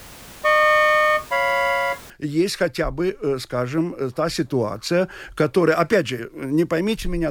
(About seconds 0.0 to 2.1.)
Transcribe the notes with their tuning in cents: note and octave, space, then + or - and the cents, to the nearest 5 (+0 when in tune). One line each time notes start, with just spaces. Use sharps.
D#5 -35 C#6 +0
C#5 +0 F5 +0 B5 +0